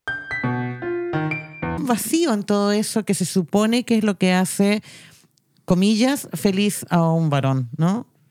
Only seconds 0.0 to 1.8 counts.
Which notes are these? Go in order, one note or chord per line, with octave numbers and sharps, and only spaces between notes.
G6
B6
B2
F4
D#3
D7
E2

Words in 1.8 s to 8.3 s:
un vacío en todo eso que se supone que es lo que hace, comillas, feliz a un varón, ¿no?